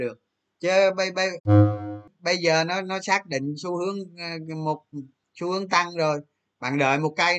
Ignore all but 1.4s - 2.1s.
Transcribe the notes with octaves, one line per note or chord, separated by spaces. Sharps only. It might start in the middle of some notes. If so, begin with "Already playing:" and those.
G#2